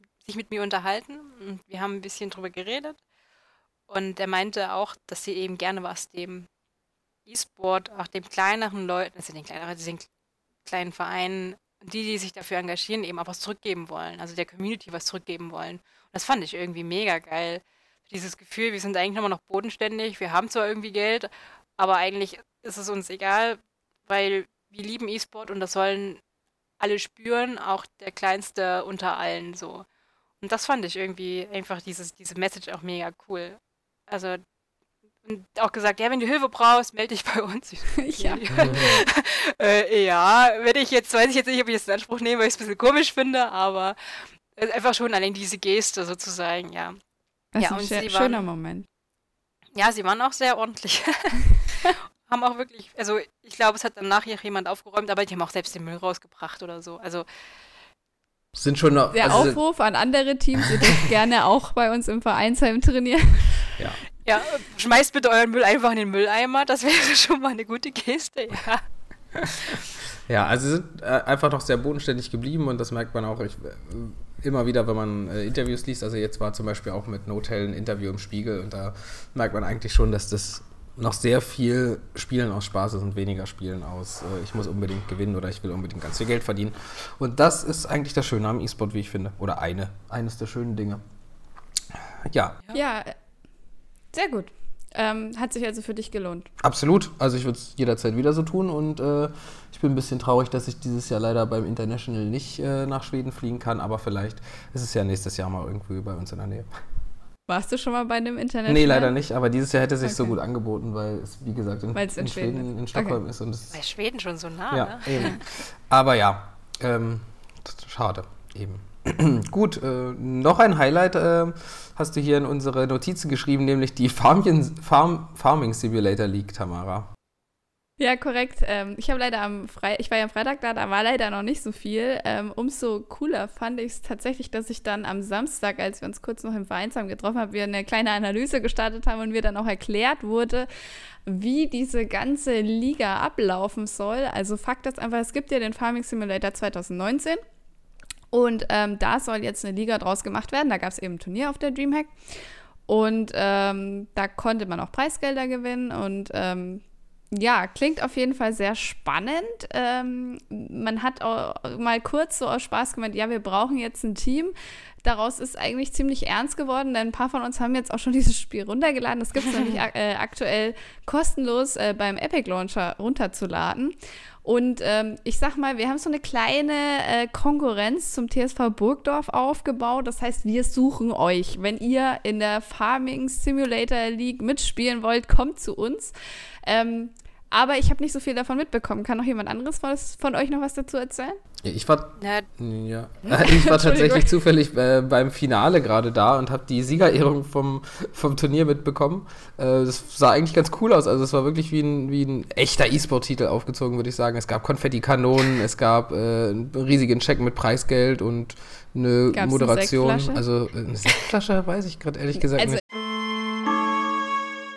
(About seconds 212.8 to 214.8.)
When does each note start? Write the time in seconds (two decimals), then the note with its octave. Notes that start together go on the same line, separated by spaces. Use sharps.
212.92 A3 C6
213.66 D#4 C#5 C#6 D6